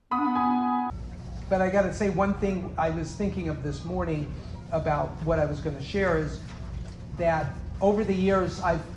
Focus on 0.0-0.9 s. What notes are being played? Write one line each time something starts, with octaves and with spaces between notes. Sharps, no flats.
B3 B5 D#6
D4
B3
G#5 B5